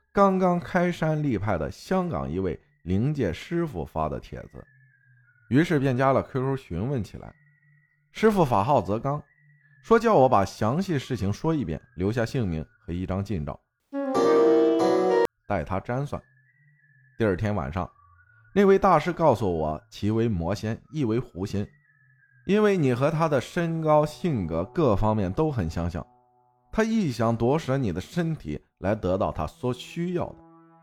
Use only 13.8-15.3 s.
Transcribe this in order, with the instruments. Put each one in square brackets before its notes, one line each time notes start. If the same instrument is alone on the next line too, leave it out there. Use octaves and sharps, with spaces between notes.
[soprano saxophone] C#4
C4
[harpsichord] F3 A#3 D4 G4 [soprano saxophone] C#4
[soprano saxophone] D#4
E4
[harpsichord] F#3 B3 D4
[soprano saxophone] A#4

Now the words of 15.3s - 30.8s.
待他占算。第二天晚上。那位大师告诉我，其为魔仙，亦为狐仙，因为你和他的身高、性格各方面都很相像，他一想夺舍你的身体来得到他所需要的。